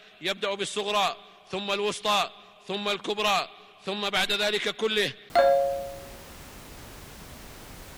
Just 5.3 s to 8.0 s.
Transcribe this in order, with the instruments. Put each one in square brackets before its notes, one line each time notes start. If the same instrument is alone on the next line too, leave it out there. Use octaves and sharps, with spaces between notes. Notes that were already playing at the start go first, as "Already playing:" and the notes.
[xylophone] C#5 F5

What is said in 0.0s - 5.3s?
يبدأ بالصغرى ثم الوسطى ثم الكبرى ثم بعد ذلك كله